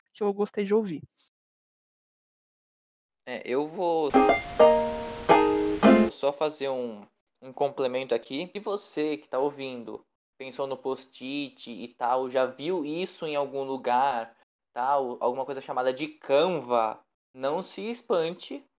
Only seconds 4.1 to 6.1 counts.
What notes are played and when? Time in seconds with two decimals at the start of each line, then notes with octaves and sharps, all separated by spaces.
4.14 C4 D#4 G#4
4.29 F5
4.59 A#3 D#5 A#5
5.29 D#4 G#4 A#4 G#5 A5
5.83 G#3 A3 C4 F4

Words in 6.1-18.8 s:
só fazer um, um complemento aqui. Se você que está ouvindo pensou no post-it e tal, já viu isso em algum lugar, tal, alguma coisa chamada de Canva, não se espante,